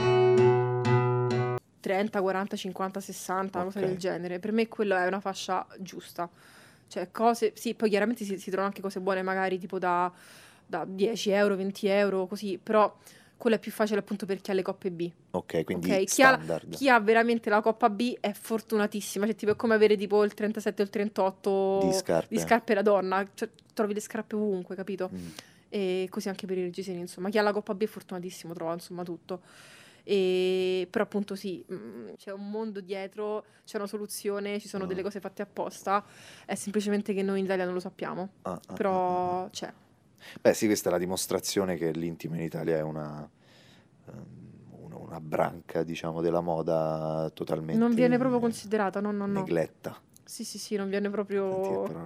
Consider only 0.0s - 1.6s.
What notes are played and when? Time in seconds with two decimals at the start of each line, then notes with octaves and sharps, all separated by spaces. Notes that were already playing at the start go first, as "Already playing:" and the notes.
Already playing: B2 A3 F#4
0.37 B2
0.85 B2
1.30 B2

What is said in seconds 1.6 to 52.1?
30, 40, 50, 60, una cosa Ok. del genere. Per me quella è una fascia giusta. Cioè cose... Sì, poi chiaramente si, si trovano anche cose buone magari tipo da, da 10 euro, 20 euro, così. Però quella è più facile appunto per chi ha le coppe B. Ok, quindi Ok, chi ha, standard. chi ha veramente la coppa B è fortunatissima, cioè tipo è come avere tipo il 37 o il 38 Di scarpe. di scarpe da donna, cioè, trovi le scarpe ovunque, capito? Mm. E così anche per i reggiseni, insomma, chi ha la coppa B è fortunatissimo, trova insomma tutto. E, però appunto sì, mm, c'è un mondo dietro, c'è una soluzione, ci sono Ah. delle cose fatte apposta, è semplicemente che noi in Italia non lo sappiamo, Ah, ah, ah, però ah. c'è. Beh, sì, questa è la dimostrazione che l'intimo in Italia è una, ehm, una, branca, diciamo, della moda totalmente Non viene proprio considerata, no, no, no. negletta. Sì, sì, sì, non viene proprio...